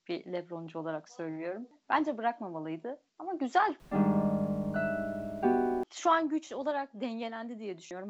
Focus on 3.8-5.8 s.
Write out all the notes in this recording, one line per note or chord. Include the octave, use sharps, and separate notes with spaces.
G#2 D#3 G3 D4
E5 F#6
B3 F#4 G4